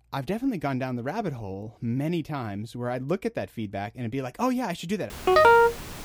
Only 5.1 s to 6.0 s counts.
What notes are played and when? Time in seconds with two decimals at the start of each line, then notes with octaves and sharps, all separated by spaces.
5.27 F#4
5.36 D#5
5.45 A#4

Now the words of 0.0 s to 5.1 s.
I've definitely gone down the rabbit hole many times where I'd look at that feedback and it'd be like, "Oh yeah, I should do that.